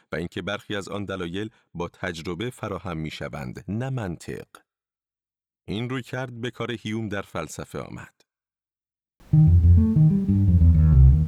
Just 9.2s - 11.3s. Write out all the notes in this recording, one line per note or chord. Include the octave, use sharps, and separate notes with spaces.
D#3
F2
F2
A3
D#3
G3
G2
F2
E2
D#2
C2
D#2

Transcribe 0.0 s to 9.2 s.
و اینکه برخی از آن دلایل با تجربه فراهم می شوند نه منطق. این روی کرد به کار هیوم در فلسفه آمد.